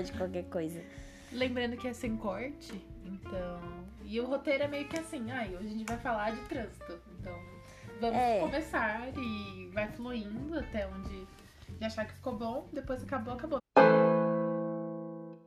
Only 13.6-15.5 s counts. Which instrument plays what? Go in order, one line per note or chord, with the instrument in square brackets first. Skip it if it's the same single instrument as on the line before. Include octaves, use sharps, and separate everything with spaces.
[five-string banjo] E3 A3 B4 C5 G#5